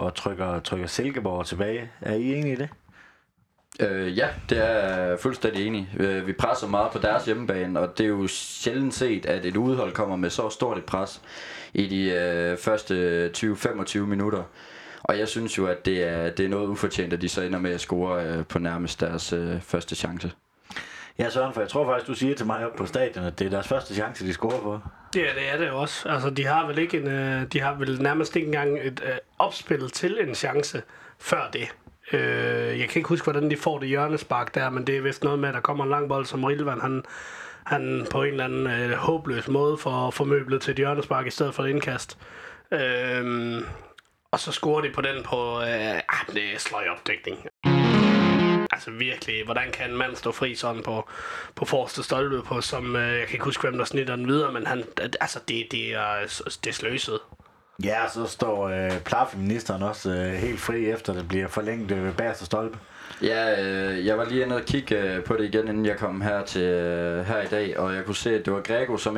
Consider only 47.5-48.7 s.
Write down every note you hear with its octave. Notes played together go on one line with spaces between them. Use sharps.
C#3 F3
A#3
G#3
C#4
F3
F3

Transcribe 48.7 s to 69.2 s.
Altså virkelig, hvordan kan en mand stå fri sådan på, på forreste stolpe på, som, øh, jeg kan ikke huske, hvem der snitter den videre, men han, altså det, det, er, det er sløset. Ja, så står øh, plafeministeren også øh, helt fri efter, det bliver forlænget ved bagerste stolpe. Ja, øh, jeg var lige inde og kigge øh, på det igen, inden jeg kom her til øh, her i dag, og jeg kunne se, at det var Grego, som